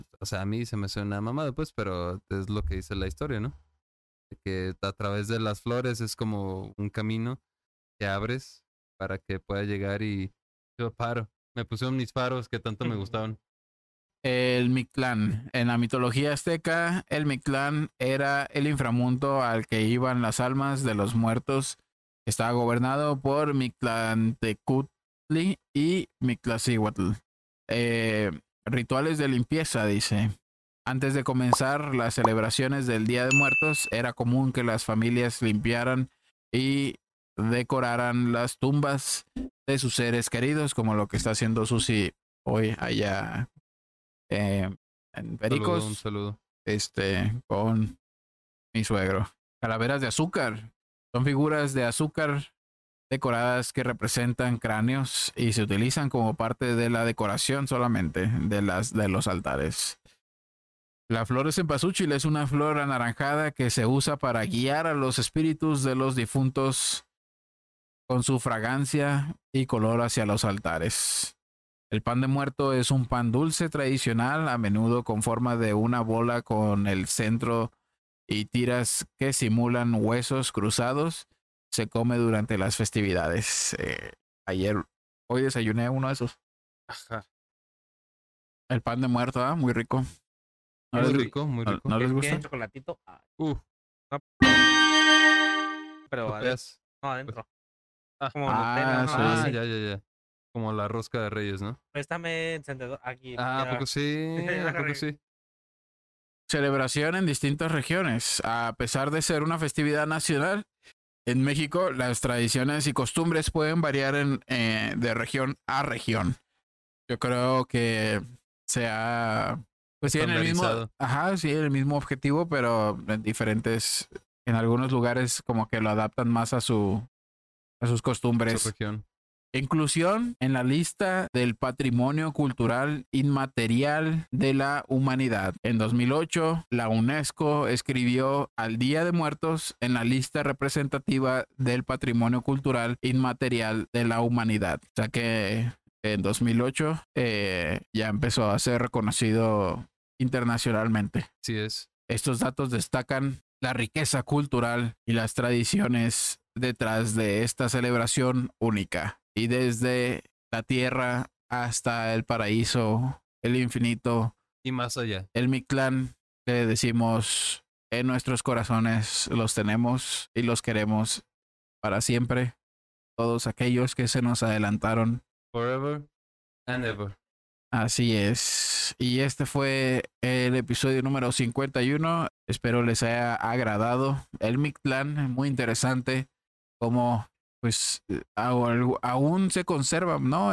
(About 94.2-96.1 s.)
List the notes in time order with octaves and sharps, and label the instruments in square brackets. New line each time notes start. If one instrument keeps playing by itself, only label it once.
[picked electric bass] C4 [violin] D#4 G6 [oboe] G4 [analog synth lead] A#6